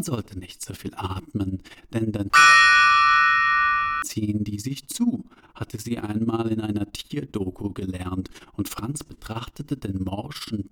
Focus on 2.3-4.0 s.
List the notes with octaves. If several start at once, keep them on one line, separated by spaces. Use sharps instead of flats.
D6 E6 F#6 A#6 D7 D#7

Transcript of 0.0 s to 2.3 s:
sollte nicht so viel atmen, denn dann